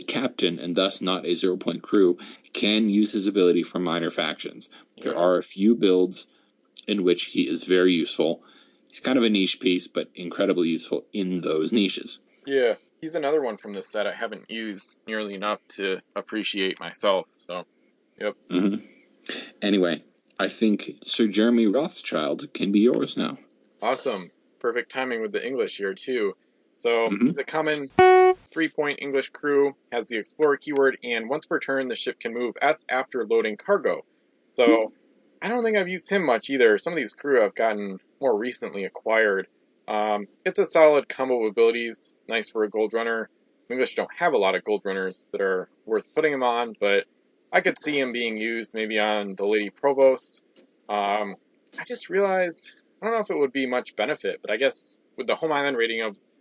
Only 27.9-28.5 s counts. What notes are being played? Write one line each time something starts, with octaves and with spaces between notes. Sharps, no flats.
F#4